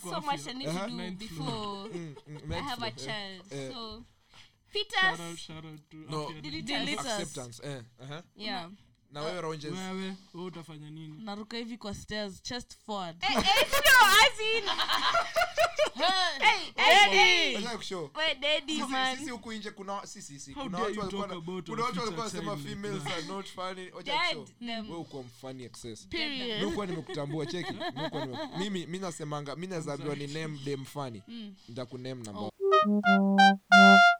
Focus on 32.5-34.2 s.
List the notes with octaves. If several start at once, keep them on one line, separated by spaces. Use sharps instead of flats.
G4
D#5
G#3
G3 F5
G5
G3 F5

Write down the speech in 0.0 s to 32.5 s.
so much I need Uh-huh. to do Ninth before Mm, mm, I have a child. eh. So, shout out shout out to No. Delete dada. Delete us. acceptance eh aha. Yeah. Na wewe Ronjes wewe wewe utafanya nini naruka hivi kwa stairs chest forward Hey, hey, no, as in. hey, hey, hey. Nataka kushow. Wait, daddy, Sisi- man. sisi huku nje kuna How dare watu you walikuwa talk na- about kuna a watu walikuwa future wanasema child females are not funny Wacha Dad, kushow. them. wewe uko funny excess period Nilikuwa nimekutambua cheki Nilikuwa nime- mimi mi nasemanga mi nazaambiwa ni name dem fani nitakuname number Oh,